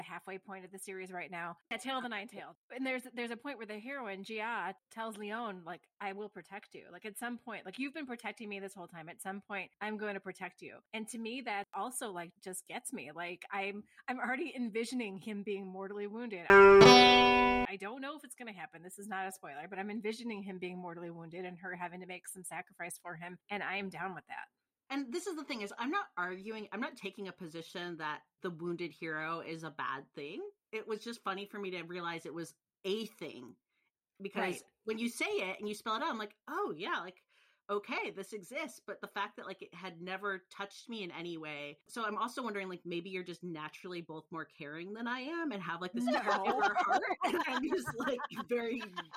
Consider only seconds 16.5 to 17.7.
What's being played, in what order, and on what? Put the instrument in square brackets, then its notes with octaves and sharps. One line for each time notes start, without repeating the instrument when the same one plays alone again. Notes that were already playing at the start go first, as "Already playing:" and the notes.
Already playing: [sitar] G3
A3
B3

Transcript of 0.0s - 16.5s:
halfway point of the series right now. At Tale of the Nine Tails. And there's there's a point where the heroine Ji-ah tells Lee Yeon like I will protect you. Like at some point like you've been protecting me this whole time. At some point I'm going to protect you. And to me that also like just gets me. Like I'm I'm already envisioning him being mortally wounded.